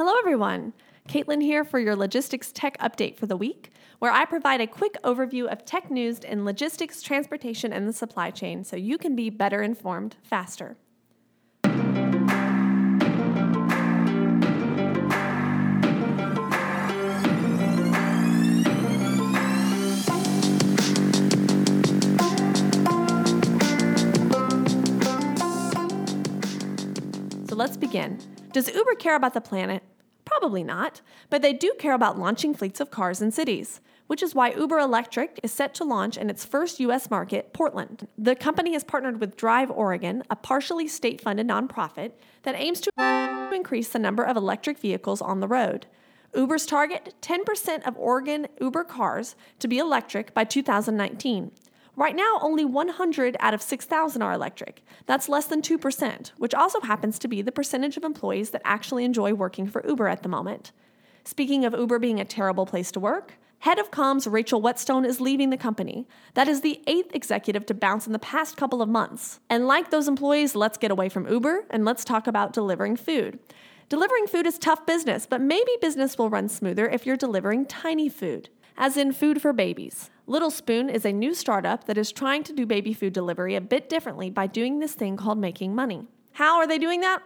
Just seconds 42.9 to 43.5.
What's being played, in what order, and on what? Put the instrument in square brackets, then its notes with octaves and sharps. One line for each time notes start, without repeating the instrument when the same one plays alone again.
[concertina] C4 G4 A5